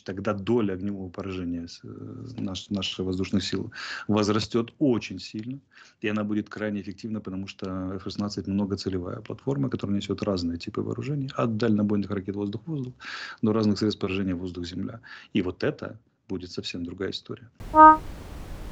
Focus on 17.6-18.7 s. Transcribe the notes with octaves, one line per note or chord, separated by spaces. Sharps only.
D#4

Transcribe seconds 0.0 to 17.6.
Тогда доля огневого поражения э, наш, наших воздушных сил возрастет очень сильно, и она будет крайне эффективна, потому что F-16 многоцелевая платформа, которая несет разные типы вооружений, от дальнобойных ракет воздух-воздух до разных средств поражения воздух-земля. И вот это будет совсем другая история.